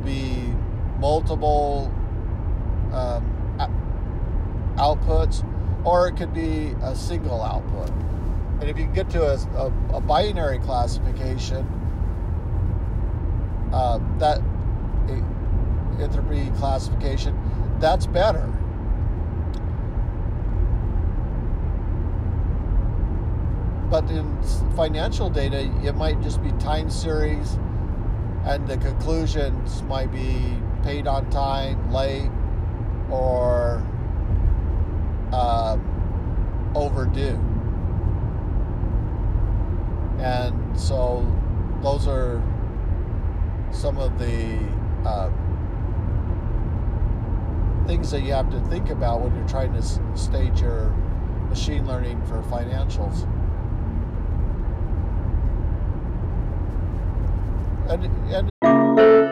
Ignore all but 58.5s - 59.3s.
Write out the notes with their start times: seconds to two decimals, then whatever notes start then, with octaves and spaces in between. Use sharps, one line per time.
58.62 C#3 A#3 F4 E5 D6
58.97 A4 C5 E5